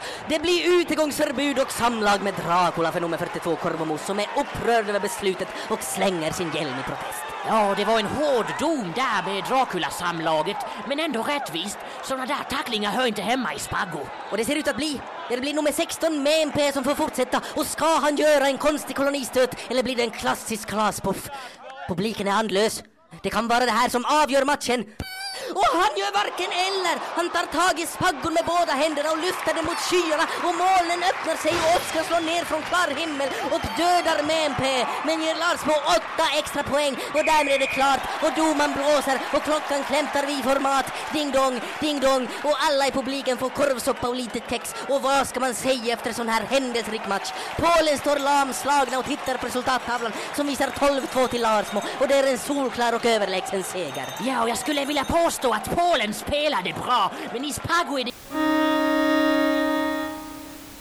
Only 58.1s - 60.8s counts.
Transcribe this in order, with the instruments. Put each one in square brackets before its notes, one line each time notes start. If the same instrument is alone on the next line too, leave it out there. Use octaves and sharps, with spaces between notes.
[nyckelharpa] C#4 D#4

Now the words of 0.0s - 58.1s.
Det blir utegångsförbud och samlag med Dracula för nummer 42 Korvomos som är upprörd över beslutet och slänger sin hjälm i protest. Ja, det var en hård dom där med Dracula-samlaget, men ändå rättvist. Såna där tacklingar hör inte hemma i Spago. Och det ser ut att bli. Det blir nummer 16 med MP som får fortsätta och ska han göra en konstig kolonistöt eller blir det en klassisk klaspuff? Publiken är andlös. Det kan vara det här som avgör matchen. Och han gör varken eller! Han tar tag i spaggon med båda händerna och lyfter den mot skyarna och molnen öppnar sig och åskan slår ner från klar himmel och dödar med men ger Larsmo åtta extra poäng och därmed är det klart och domaren blåser och klockan klämtar vid format. Ding dong, ding dong och alla i publiken får korvsoppa och lite kex och vad ska man säga efter sån här händelserik match? Polen står lamslagna och tittar på resultattavlan som visar 12-2 till Larsmo och det är en solklar och överlägsen seger. Ja, och jag skulle vilja påstå att Polen spelade bra, men i Spago är det